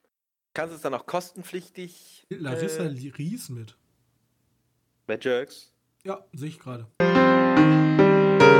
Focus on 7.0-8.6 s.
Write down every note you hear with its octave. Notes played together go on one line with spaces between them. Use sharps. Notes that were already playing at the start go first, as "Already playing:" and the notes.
Already playing: F3 G3 C5
C4
D#3
G3
C#3 A#4